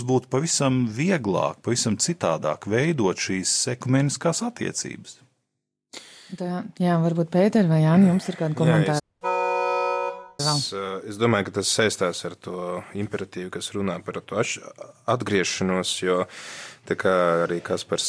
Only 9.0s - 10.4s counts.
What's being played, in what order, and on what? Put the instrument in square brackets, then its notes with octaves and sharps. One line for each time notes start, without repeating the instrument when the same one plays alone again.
[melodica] F#3 B4